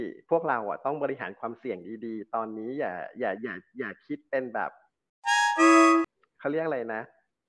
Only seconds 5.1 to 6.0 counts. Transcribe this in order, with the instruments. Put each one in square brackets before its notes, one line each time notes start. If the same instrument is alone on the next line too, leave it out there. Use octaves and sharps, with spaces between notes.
[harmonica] G#5 A#5
[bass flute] E4 [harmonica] C#5 E5 D#6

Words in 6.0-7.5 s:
เขาเรียกอะไรนะ